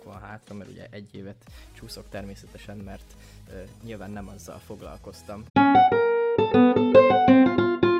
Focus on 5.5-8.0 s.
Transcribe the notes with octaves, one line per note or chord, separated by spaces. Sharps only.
C#4
F#5
A#4
A4
B3
A4
C5
F#5
C4
F4
F4
F4